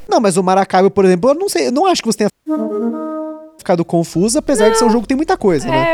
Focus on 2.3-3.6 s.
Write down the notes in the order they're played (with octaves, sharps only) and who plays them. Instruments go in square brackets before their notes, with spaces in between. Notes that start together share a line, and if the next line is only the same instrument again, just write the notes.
[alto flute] D#4
A3
G#4
A#3
D#4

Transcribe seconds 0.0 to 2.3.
Não, mas o Maracaibo, por exemplo, eu não sei, eu não acho que você tenha